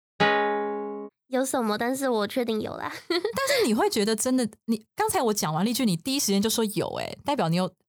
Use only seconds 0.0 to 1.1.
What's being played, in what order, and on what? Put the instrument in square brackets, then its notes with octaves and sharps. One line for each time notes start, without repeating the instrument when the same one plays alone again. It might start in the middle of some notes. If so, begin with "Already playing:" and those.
[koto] G#3 C#4 B4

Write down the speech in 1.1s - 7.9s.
有什么，但是我确定有啦。但是你会觉得真的，你刚才我讲完例句，你第一时间就说有、哎，代表你有